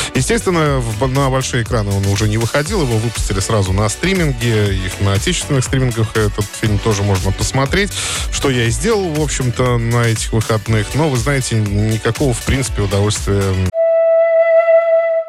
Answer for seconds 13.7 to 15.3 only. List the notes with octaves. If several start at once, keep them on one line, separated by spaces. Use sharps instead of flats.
E5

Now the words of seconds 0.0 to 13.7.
Естественно, в- на большие экраны он уже не выходил. Его выпустили сразу на стриминге. Их на отечественных стримингах этот фильм тоже можно посмотреть. Что я и сделал, в общем-то, на этих выходных. Но, вы знаете, никакого, в принципе, удовольствия